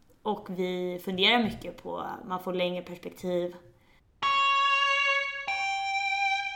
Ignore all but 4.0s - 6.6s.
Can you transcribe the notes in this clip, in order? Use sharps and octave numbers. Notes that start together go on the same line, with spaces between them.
C#5
G5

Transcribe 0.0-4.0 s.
och vi funderar mycket på, man får längre perspektiv,